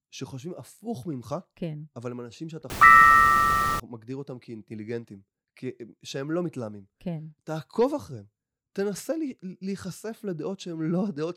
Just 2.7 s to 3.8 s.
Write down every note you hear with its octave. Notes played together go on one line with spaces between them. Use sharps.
D6 E6 A#6 B6